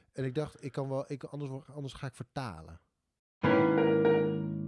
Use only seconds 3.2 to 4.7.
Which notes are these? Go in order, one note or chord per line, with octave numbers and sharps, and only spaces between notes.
G#2 D#3 A#3 C#4 E4 B4
A#4
A#4